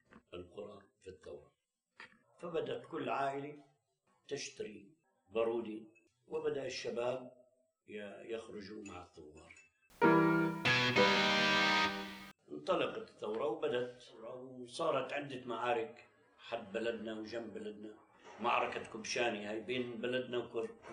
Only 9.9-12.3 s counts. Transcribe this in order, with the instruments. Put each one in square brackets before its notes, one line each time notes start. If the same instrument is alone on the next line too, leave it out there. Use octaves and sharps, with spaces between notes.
[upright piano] E3 G3 A#4
[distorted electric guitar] B2 [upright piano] G#6 E7
[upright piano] G3 B4 [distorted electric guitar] D#4 G4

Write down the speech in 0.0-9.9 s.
القرى في الثورة. فبدأت كل عائلة تشتري بارودة وبدأ الشباب يخرجوا مع الثوار.